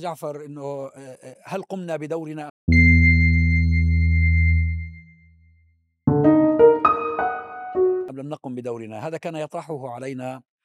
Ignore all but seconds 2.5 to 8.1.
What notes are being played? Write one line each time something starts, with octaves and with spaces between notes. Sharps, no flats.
E2 C7
D3
D#4
A#4
D#6
F#5
F#4